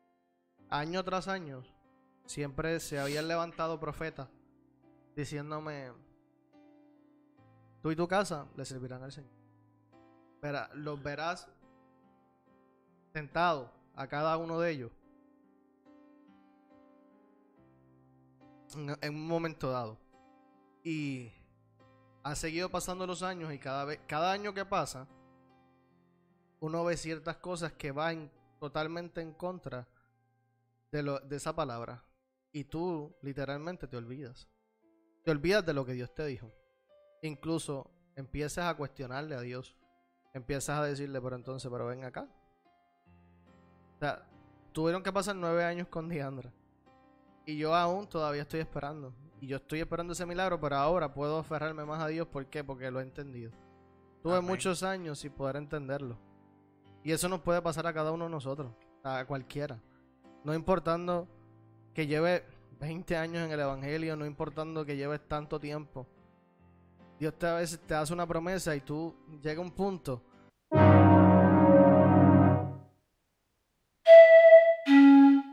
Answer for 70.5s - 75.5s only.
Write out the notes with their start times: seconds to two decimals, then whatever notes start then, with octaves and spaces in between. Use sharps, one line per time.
70.71 G2 C#3 F#3 D#4
74.06 E5
74.86 C#4